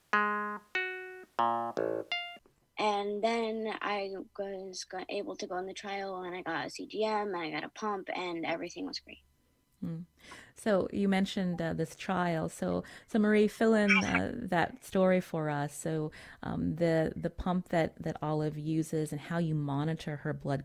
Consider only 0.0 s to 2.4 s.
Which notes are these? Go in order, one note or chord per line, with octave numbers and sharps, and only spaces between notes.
G#3
F#4
A#2
A1
F5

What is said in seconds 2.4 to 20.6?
And then I was able to go on the trial and I got a CGM and I got a pump and everything was great. Mm. So you mentioned uh, this trial. So, so Marie, fill in uh, that story for us. So, um, the the pump that that Olive uses and how you monitor her blood